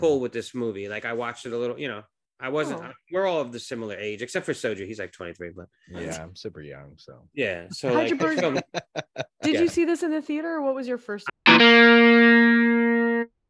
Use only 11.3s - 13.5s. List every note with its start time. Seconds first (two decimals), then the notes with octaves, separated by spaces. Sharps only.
11.48 A#2 E3
11.60 A#3